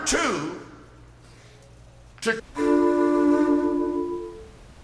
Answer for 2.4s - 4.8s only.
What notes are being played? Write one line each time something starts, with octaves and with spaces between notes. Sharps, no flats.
D4 F4 A4 B5